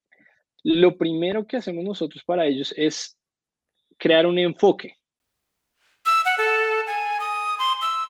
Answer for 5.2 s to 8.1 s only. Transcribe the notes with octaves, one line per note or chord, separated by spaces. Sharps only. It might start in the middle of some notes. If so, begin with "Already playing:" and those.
E6
F#5
A4
G#5
D#6
C6
E6